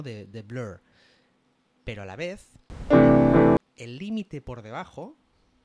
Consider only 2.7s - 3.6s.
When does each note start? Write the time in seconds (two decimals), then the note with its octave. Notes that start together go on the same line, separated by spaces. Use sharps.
2.90 C3 E3 A3 D4
3.33 C3 E3 A3 D4